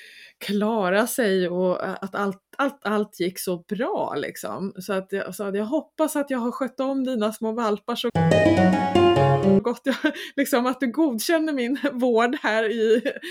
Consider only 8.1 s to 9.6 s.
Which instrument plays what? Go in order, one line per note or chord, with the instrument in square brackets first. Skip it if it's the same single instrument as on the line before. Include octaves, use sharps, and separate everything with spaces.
[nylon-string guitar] E3
D#5
E4
F#3
C#4
F4
C#3
G3